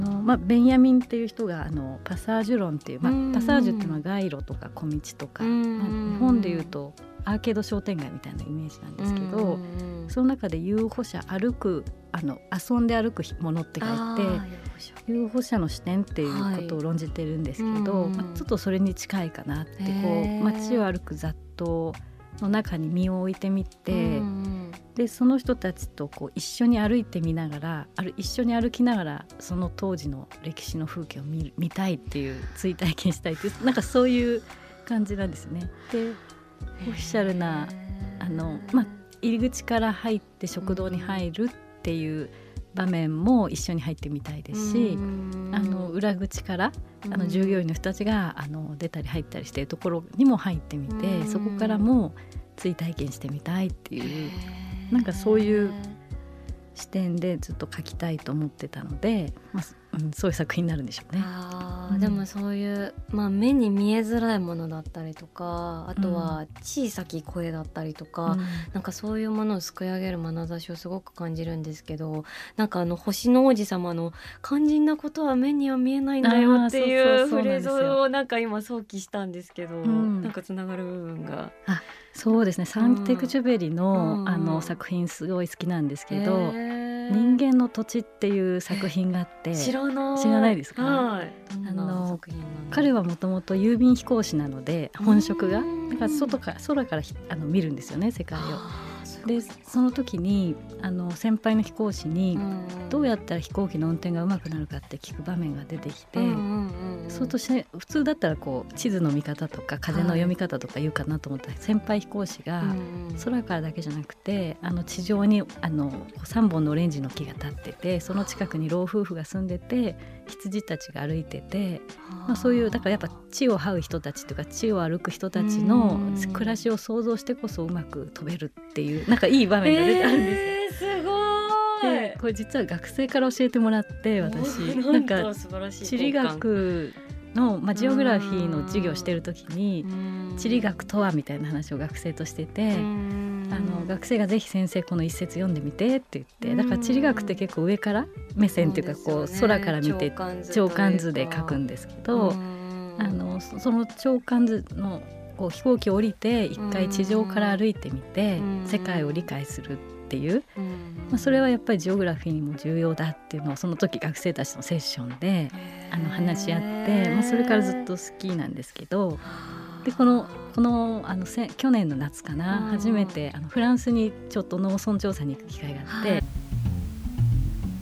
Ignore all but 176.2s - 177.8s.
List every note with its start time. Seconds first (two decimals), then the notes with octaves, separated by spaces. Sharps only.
176.21 C#3
176.35 C#3
176.52 A#2
176.65 F2
176.82 D2
177.05 B3
177.18 A#2
177.32 F1
177.45 A2
177.63 F#2